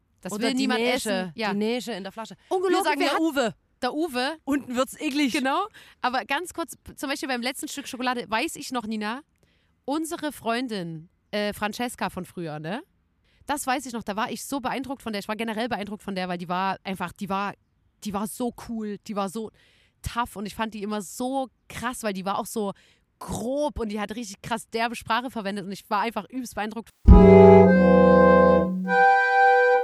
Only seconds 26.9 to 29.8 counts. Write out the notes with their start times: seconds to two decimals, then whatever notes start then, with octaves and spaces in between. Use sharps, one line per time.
27.08 G2 F#3 E4 G#4
27.64 E2 C5
28.87 B4 G5